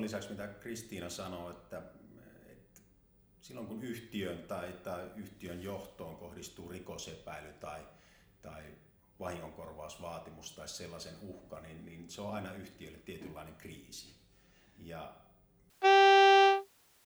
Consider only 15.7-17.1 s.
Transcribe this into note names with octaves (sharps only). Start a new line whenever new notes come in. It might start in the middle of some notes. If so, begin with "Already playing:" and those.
G4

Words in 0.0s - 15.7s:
lisäksi, mitä Kristiina sanoi, että, että silloin kun yhtiön tai, tai yhtiön johtoon kohdistuu rikosepäily tai, tai vahingonkorvausvaatimus tai sellaisen uhka, niin, niin se on aina yhtiölle tietynlainen kriisi. Ja